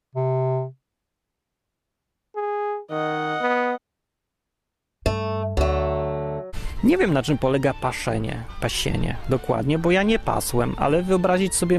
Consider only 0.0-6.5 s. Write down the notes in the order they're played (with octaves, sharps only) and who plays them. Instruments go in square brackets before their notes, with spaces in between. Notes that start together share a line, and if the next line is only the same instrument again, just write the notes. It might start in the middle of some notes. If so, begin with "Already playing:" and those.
[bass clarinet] C3
[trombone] G#4
[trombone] D#3 [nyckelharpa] D#5 F#5
[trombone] B3
[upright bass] G2 [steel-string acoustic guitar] A3
[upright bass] D2 [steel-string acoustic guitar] D3 A3 [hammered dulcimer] F#3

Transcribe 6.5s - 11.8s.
Nie wiem na czym polega paszenie, pasienie dokładnie, bo ja nie pasłem, ale wyobrazić sobie